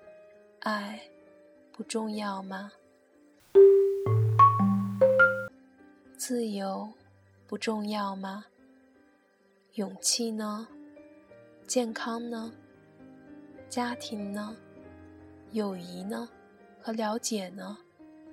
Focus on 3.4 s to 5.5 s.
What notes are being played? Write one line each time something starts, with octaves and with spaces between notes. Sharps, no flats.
G4
A2
C#6
G3
C5
F6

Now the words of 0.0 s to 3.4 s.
爱不重要吗？